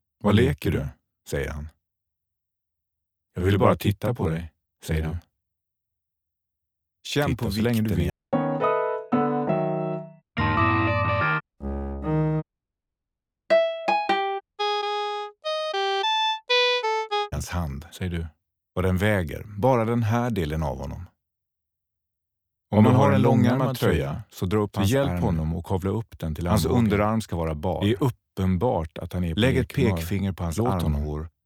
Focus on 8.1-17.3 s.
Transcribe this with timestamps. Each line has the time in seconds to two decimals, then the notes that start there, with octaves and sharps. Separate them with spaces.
8.33 D#3 B3 C#4 C#5
8.60 A4 B4 D#5 E5 D#6
9.12 D3 B3 E6
9.47 D#3 F#3 E5
10.38 E2 G#2 D3 A#3 D#4 A5 C6 A#6
10.57 C2 F#2 A2 B3 E4 D6 D#6 A#6
10.87 D5
11.05 D#2 D5
11.21 D#2 D#3 F6 G#6 A6 D7
11.61 C#2
12.03 D#3
13.50 E5
13.88 G#5
14.09 G4
14.60 G#4
14.82 G#4
15.45 D#5
15.74 G4
16.03 A5
16.50 B4
16.83 A4
17.12 G#4